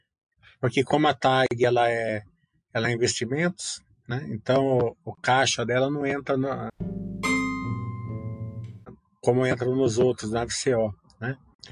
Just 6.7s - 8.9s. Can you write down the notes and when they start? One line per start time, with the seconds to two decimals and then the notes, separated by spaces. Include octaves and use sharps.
6.80 G#1 F3 G3
7.24 C4 A4 C6 D#6
7.62 G2 A#2 F#3
8.05 E2 A2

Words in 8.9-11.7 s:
como entra nos outros, na FCO, né?